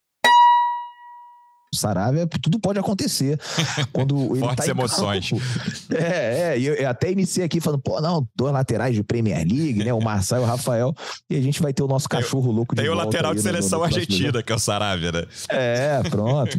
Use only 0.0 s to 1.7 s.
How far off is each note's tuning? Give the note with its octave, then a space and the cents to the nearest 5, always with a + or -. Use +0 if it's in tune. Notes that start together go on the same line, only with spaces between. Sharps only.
B5 -45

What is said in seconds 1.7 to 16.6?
Saravia, tudo pode acontecer. Quando ele Fortes tá emoções. É, é, eu até iniciei aqui falando, pô, não, dois laterais de Premier League, né? O Marçal e o Rafael, e a gente vai ter o nosso cachorro louco de Tem o lateral de seleção no, no argentina, que é o Saravia, né? É, pronto.